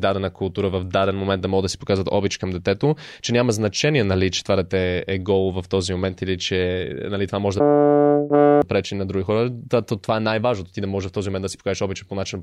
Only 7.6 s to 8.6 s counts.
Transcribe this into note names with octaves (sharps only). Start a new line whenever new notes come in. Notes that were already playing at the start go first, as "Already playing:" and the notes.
Already playing: D3
D3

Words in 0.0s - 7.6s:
дадена култура в даден момент да могат да си показват обич към детето, че няма значение, нали, че това дете е гол в този момент или че нали, това може